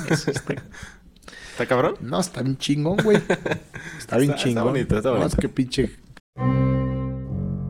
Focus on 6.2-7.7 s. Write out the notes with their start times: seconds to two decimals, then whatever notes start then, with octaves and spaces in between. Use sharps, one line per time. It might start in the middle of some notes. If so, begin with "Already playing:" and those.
6.36 C2 C4
7.26 F#1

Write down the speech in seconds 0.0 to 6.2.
está- ¿Está cabrón? no, está bien chingón, güey. Está bien Está- está chingón. bonito, está Más bonito. que pinche